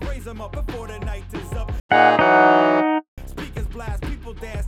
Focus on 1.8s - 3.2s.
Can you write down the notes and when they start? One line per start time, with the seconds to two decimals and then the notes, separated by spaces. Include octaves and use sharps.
1.92 A#2 D#4 G#4 F#5
2.19 E3 F#3 D#4 F#5